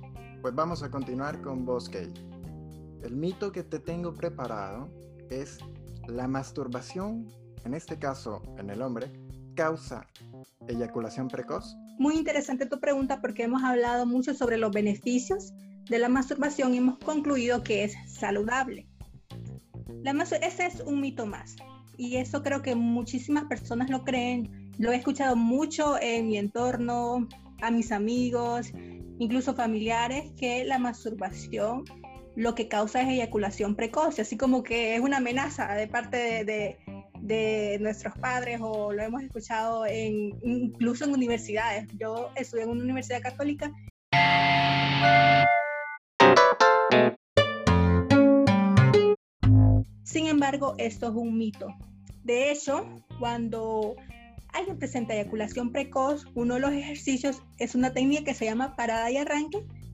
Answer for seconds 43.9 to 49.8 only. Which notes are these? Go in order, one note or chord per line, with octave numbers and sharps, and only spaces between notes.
F2 C#3 F5 A5 B6 C7
D5 F5 D6 F#6 C7
G2 C3 F#3 G#4 C5 A#5
B4 C#5 D5 E5
A4 C5 F5 A5
B2 G#3 A3
D5
F2
C#4
G3
C3
G#4
G#1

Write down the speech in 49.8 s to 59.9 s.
sin embargo, esto es un mito. De hecho, cuando alguien presenta eyaculación precoz, uno de los ejercicios es una técnica que se llama parada y arranque,